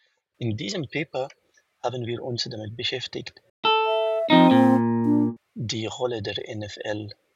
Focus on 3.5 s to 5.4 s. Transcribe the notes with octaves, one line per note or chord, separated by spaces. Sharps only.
A4
E5
F3 C4 D#4
A#2
D4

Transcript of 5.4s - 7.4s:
die Rolle der NFL